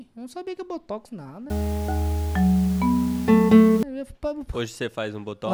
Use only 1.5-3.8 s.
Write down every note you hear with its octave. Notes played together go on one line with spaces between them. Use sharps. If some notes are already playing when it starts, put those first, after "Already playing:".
Already playing: D#2 G#3
D#2
F#3
B3
F#3 A3
A3